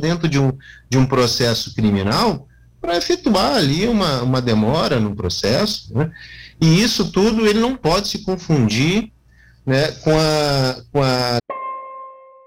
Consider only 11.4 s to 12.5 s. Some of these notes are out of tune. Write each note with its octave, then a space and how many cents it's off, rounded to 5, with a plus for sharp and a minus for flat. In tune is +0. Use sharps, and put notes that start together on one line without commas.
C5 +20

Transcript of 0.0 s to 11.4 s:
dentro de um, de um processo criminal, para efetuar ali uma, uma demora no processo, né? E isso tudo ele não pode se confundir né, com, a, com a